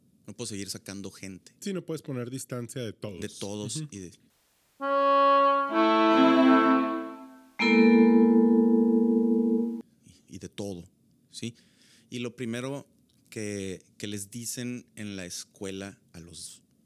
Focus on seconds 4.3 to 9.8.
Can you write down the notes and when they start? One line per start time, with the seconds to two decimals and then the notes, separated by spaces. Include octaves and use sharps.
4.82 C#4
5.72 A3 E4
6.12 C4
6.45 A3
7.59 G#3 A#3 B3 E4 A4 A#4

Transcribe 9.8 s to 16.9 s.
y- y de todo, ¿sí? Y lo primero que, que les dicen en la escuela a los